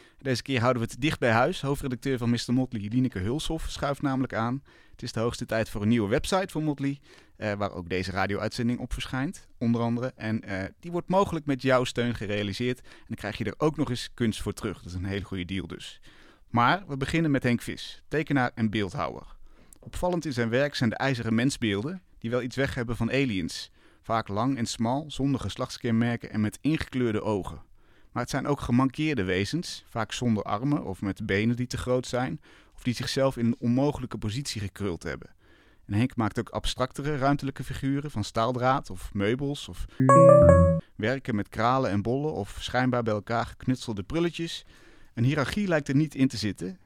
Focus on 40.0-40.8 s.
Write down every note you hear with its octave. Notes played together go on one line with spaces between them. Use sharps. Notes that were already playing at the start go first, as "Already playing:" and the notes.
Already playing: C3
C#5
E3
D5
F2
C#5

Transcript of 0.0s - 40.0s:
Deze keer houden we het dicht bij huis. Hoofdredacteur van Mr. Motley, Lineke Hulshoff, schuift namelijk aan. Het is de hoogste tijd voor een nieuwe website voor Motley, eh, waar ook deze radio-uitzending op verschijnt, onder andere. En eh, die wordt mogelijk met jouw steun gerealiseerd. En dan krijg je er ook nog eens kunst voor terug. Dat is een hele goede deal dus. Maar we beginnen met Henk Vis, tekenaar en beeldhouwer. Opvallend in zijn werk zijn de ijzeren mensbeelden, die wel iets weg hebben van aliens. Vaak lang en smal, zonder geslachtskenmerken en met ingekleurde ogen. Maar het zijn ook gemankeerde wezens, vaak zonder armen of met benen die te groot zijn, of die zichzelf in een onmogelijke positie gekruld hebben. En Henk maakt ook abstractere ruimtelijke figuren van staaldraad of meubels, of